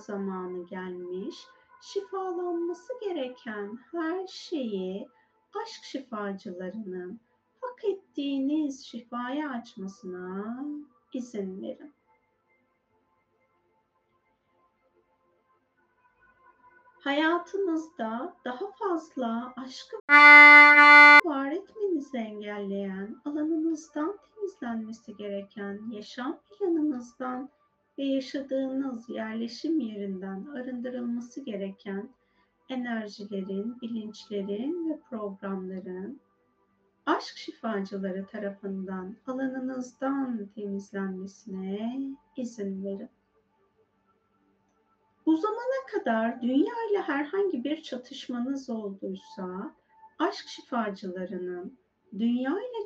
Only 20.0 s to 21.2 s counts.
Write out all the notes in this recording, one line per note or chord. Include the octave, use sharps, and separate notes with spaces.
D4
D4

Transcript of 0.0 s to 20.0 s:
zamanı gelmiş, şifalanması gereken her şeyi aşk şifacılarının hak ettiğiniz şifaya açmasına izin verin. Hayatınızda daha fazla aşkı